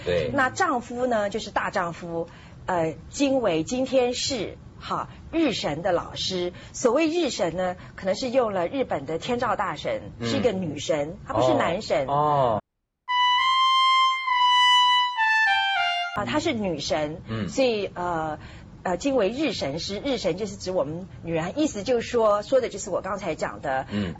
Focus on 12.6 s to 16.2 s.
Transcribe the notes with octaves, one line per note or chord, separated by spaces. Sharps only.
B5
C6
B5
A5
G5
F5